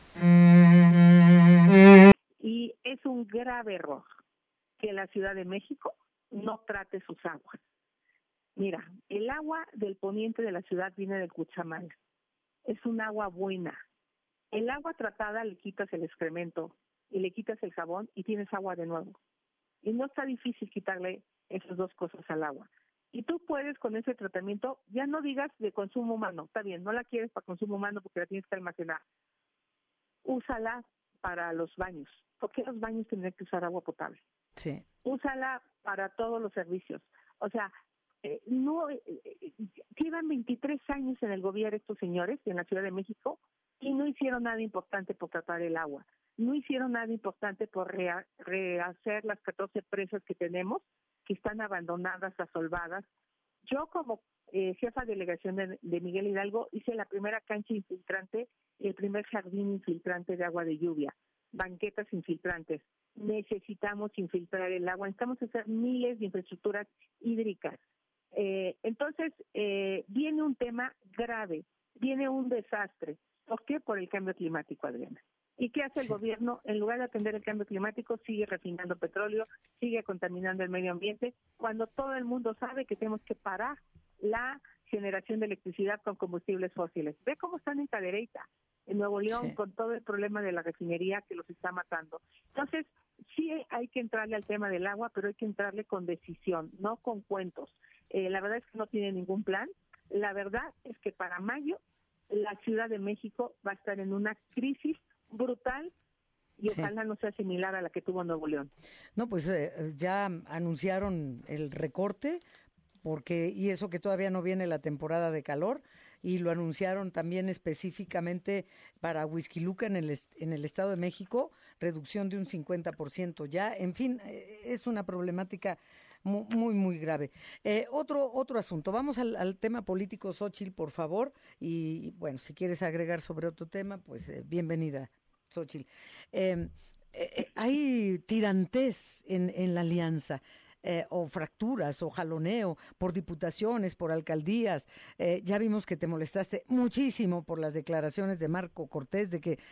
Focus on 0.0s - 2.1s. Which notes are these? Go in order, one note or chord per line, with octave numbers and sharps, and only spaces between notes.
F3
F3
G3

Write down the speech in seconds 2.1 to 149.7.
y es un grave error que la Ciudad de México no trate sus aguas. Mira, el agua del poniente de la ciudad viene del Cuchamal. Es un agua buena, el agua tratada le quitas el excremento y le quitas el jabón y tienes agua de nuevo. Y no está difícil quitarle esas dos cosas al agua. Y tú puedes con ese tratamiento, ya no digas de consumo humano, está bien, no la quieres para consumo humano porque la tienes que almacenar. Úsala para los baños. ¿Por qué los baños tienen que usar agua potable? Sí. Úsala para todos los servicios. O sea, eh, no eh, eh, llevan 23 años en el gobierno estos señores en la Ciudad de México y no hicieron nada importante por tratar el agua. No hicieron nada importante por rehacer las 14 presas que tenemos, que están abandonadas, asolvadas. Yo como eh, jefa de delegación de, Miguel Hidalgo hice la primera cancha infiltrante el primer jardín infiltrante de agua de lluvia, banquetas infiltrantes. Necesitamos infiltrar el agua, necesitamos hacer miles de infraestructuras hídricas. Eh, entonces, eh, viene un tema grave, viene un desastre. ¿Por qué? Por el cambio climático, Adriana. ¿Y qué hace el gobierno? En lugar de atender el cambio climático, sigue refinando petróleo, sigue contaminando el medio ambiente, cuando todo el mundo sabe que tenemos que parar la generación de electricidad con combustibles fósiles. Ve cómo están en cadereita, en Nuevo León, con todo el problema de la refinería que los está matando. Entonces, sí hay que entrarle al tema del agua, pero hay que entrarle con decisión, no con cuentos. Eh, la verdad es que no tiene ningún plan. La verdad es que para mayo la Ciudad de México va a estar en una crisis brutal y ojalá no sea similar a la que tuvo Nuevo León. No, pues eh, ya anunciaron el recorte, porque y eso que todavía no viene la temporada de calor y lo anunciaron también específicamente para Luca en el en el Estado de México, reducción de un 50% ya, en fin, eh, es una problemática muy, muy, grave. Eh, otro, otro asunto. Vamos al, tema político, Xochitl, por favor. Y bueno, si quieres agregar sobre otro tema, pues eh, bienvenida, Xochitl. Em, hay tirantes en, en la alianza. Eh, o fracturas o jaloneo por diputaciones, por alcaldías. Eh, ya vimos que te molestaste muchísimo por las declaraciones de Marco Cortés de que